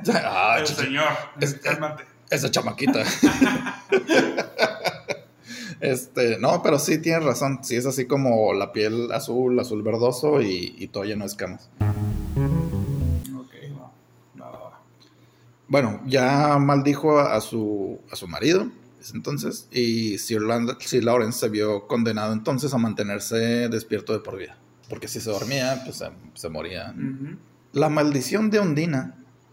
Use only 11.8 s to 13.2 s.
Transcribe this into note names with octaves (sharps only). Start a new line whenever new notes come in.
G#2
G#2
D1
C#3
E3
G2
C#3
E2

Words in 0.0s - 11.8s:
Ah, el señor. es- cálmate. esa chamaquita. este, no, pero sí tienes razón. Sí, es así como la piel azul, azul verdoso y, y todo lleno de escamas.